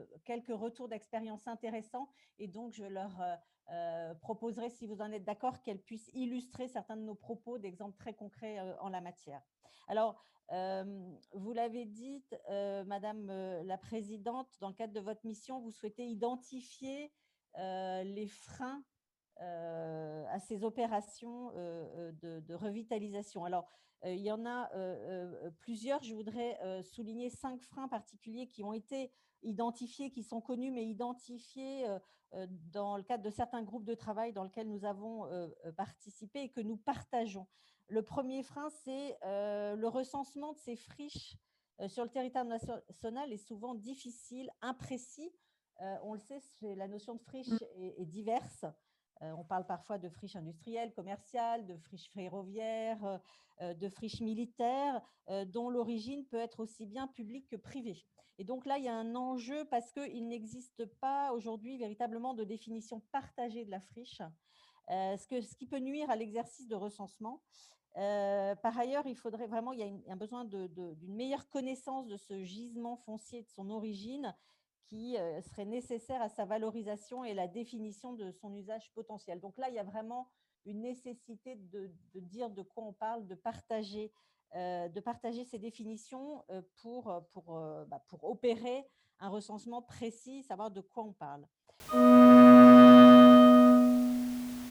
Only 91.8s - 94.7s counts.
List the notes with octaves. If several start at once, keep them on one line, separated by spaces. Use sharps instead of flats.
B3 D#5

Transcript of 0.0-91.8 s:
quelques retours d'expérience intéressants et donc je leur proposerai, si vous en êtes d'accord, qu'elles puissent illustrer certains de nos propos d'exemples très concrets en la matière. Alors, vous l'avez dit, Madame la Présidente, dans le cadre de votre mission, vous souhaitez identifier les freins euh, à ces opérations euh, euh, de, revitalisation. Alors, il y en a plusieurs. Je voudrais souligner cinq freins particuliers qui ont été identifiés, qui sont connus, mais identifiés dans le cadre de certains groupes de travail dans lesquels nous avons participé et que nous partageons. Le premier frein, c'est le recensement de ces friches sur le territoire national est souvent difficile, imprécis. On le sait, la notion de friche mmh. est diverse. Euh, on parle parfois de friches industrielles, commerciales, de friches ferroviaires, euh, euh, de friches militaires, dont l'origine peut être aussi bien publique que privée. Et donc là, il y a un enjeu parce qu'il n'existe pas aujourd'hui véritablement de définition partagée de la friche, ce, qui peut nuire à l'exercice de recensement. par ailleurs, il faudrait vraiment, il y a un besoin d'une meilleure connaissance de ce gisement foncier, de son origine, qui euh, serait nécessaire à sa valorisation et la définition de son usage potentiel. Donc là, il y a vraiment une nécessité de, dire de quoi on parle, de partager, euh, de partager ces définitions euh, pour, pour, bah, pour opérer un recensement précis, savoir de quoi on parle.